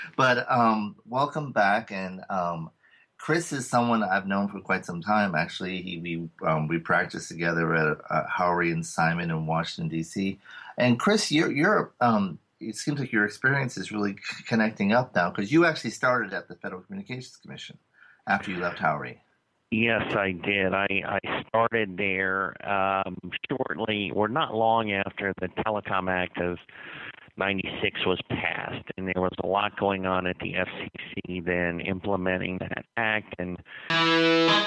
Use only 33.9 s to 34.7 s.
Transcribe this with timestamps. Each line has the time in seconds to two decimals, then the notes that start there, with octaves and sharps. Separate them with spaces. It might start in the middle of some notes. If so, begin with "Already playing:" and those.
Already playing: E3
34.48 G#3